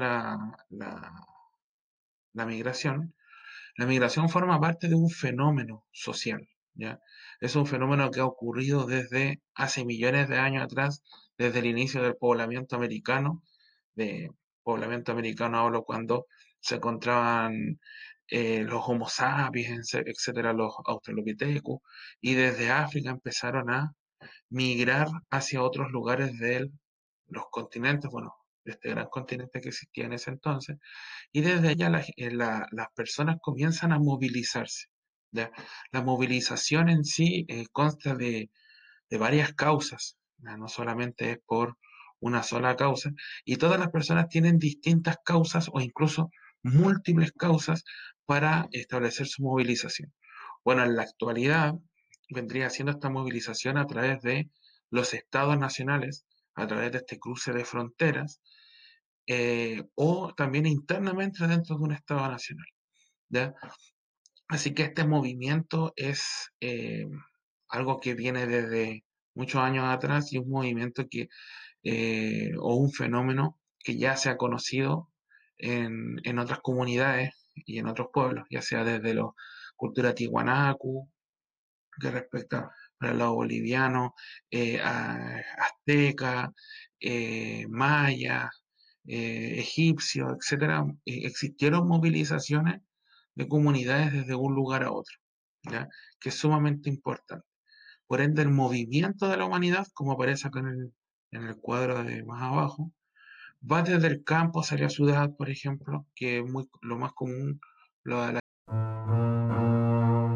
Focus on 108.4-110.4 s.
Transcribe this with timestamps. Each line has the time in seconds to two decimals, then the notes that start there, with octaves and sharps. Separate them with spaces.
108.68 A2
109.08 A#2
109.49 A#2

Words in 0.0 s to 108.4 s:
la, la, migración, la migración forma parte de un fenómeno social. ¿ya? Es un fenómeno que ha ocurrido desde hace millones de años atrás, desde el inicio del poblamiento americano. De poblamiento americano hablo cuando se encontraban eh, los Homo sapiens, etcétera, los Australopithecus, y desde África empezaron a migrar hacia otros lugares de los continentes, bueno, de este gran continente que existía en ese entonces, y desde allá eh, las personas comienzan a movilizarse. La movilización en sí eh, consta de, de, varias causas, no solamente es por una sola causa, y todas las personas tienen distintas causas o incluso múltiples causas para establecer su movilización. Bueno, en la actualidad vendría siendo esta movilización a través de los estados nacionales, a través de este cruce de fronteras, eh, o también internamente dentro de un estado nacional. Así que este movimiento es eh, algo que viene desde muchos años atrás y un movimiento que, eh, o un fenómeno que ya se ha conocido en, otras comunidades y en otros pueblos, ya sea desde la cultura tihuanacu, que respecta para el lado boliviano, eh, azteca, eh, maya, eh, egipcio, etcétera, existieron movilizaciones de comunidades desde un lugar a otro, que es sumamente importante. Por ende, el movimiento de la humanidad, como aparece acá en el, en el cuadro de más abajo, va desde el campo hacia la ciudad, por ejemplo, que es muy, lo más común, la